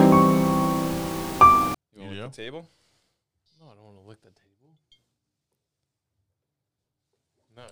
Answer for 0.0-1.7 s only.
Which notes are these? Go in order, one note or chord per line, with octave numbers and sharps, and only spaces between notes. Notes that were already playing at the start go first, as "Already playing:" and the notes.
Already playing: E3 G3 C4 D#4
C#6
D6